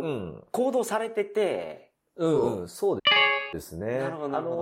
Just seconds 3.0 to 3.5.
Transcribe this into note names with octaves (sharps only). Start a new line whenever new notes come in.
G#4 C#5 D5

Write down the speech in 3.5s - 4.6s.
ですね。なるほどなるほど。